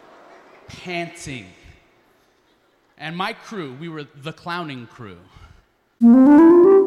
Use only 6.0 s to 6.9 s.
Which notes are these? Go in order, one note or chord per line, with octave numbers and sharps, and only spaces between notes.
A#3
C4
D4
E4
F4
G4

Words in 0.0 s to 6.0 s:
pantsing. And my crew, we were the clowning crew,